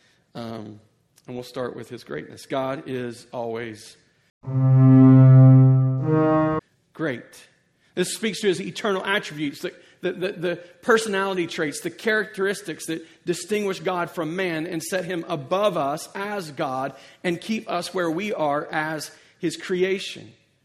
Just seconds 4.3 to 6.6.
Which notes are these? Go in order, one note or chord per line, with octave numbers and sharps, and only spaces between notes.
C3
D#3